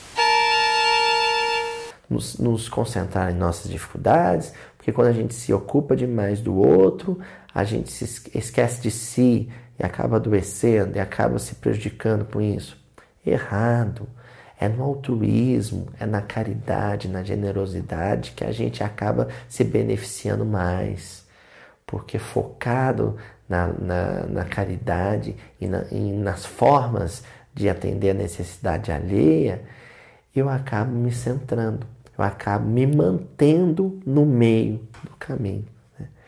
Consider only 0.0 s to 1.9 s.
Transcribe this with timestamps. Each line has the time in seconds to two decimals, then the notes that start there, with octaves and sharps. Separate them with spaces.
0.16 A#4 A5